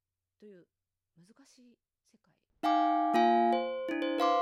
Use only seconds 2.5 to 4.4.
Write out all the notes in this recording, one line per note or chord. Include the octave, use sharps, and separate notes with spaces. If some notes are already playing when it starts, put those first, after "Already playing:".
D#4 F5 G5 G#5 D6
A#3 F4 F5 G#5
C5
D4 E4
C5
B4 F5 C6 D6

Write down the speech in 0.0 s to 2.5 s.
という難しい世界